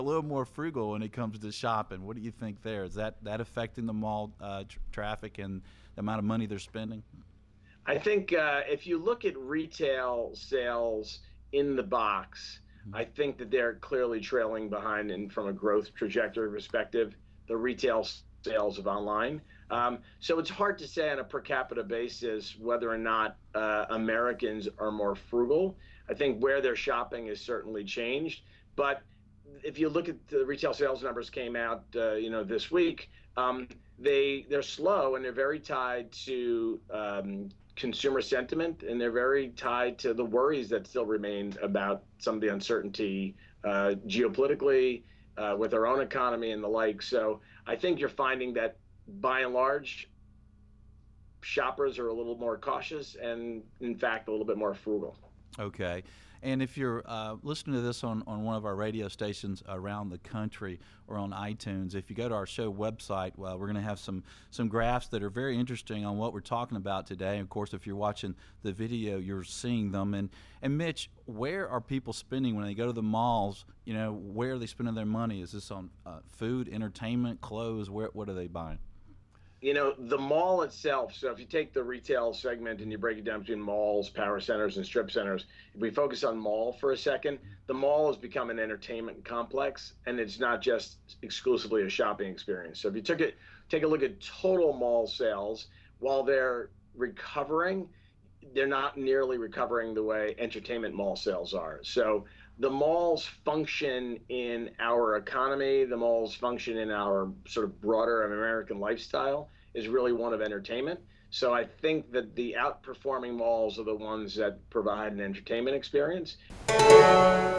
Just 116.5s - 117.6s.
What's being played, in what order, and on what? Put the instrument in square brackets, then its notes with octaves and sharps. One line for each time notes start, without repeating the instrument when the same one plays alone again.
[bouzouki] A3
A4
F#3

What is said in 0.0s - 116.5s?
are a little more frugal when it comes to shopping. What do you think there? Is that that affecting the mall uh, tr- traffic and the amount of money they're spending? I think uh, if you look at retail sales in the box, mm-hmm. I think that they're clearly trailing behind, and from a growth trajectory perspective, the retail sales of online. Um, so it's hard to say on a per capita basis whether or not uh, Americans are more frugal. I think where they're shopping has certainly changed, but if you look at the retail sales numbers came out, uh, you know, this week, um, they they're slow and they're very tied to um, consumer sentiment, and they're very tied to the worries that still remain about some of the uncertainty uh, geopolitically, uh, with our own economy and the like. So I think you're finding that by and large, shoppers are a little more cautious and, in fact, a little bit more frugal. Okay. And if you're uh, listening to this on, on one of our radio stations around the country or on iTunes, if you go to our show website, well, we're going to have some, some graphs that are very interesting on what we're talking about today. Of course, if you're watching the video, you're seeing them. And, and Mitch, where are people spending when they go to the malls? You know, where are they spending their money? Is this on uh, food, entertainment, clothes? Where, what are they buying? You know the mall itself so if you take the retail segment and you break it down between malls power centers and strip centers if we focus on mall for a second the mall has become an entertainment complex and it's not just exclusively a shopping experience. So if you took it take a look at total mall sales while they're recovering they're not nearly recovering the way entertainment mall sales are. So the malls function in our economy, the malls function in our sort of broader American lifestyle is really one of entertainment. So I think that the outperforming malls are the ones that provide an entertainment experience.